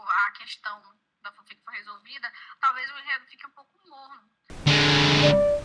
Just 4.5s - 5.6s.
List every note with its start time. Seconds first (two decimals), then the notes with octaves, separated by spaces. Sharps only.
4.67 D3 G#3
5.23 D5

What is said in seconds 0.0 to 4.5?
a questão da fanfic foi resolvida, talvez o enredo fique um pouco morno.